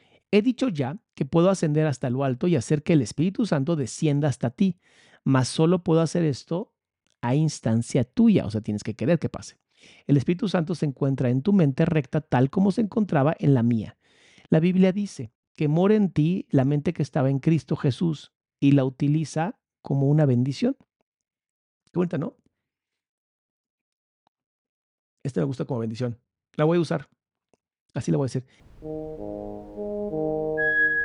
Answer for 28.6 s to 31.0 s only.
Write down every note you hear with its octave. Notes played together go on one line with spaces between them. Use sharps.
D#3
G#2
G#3
D#3
G#6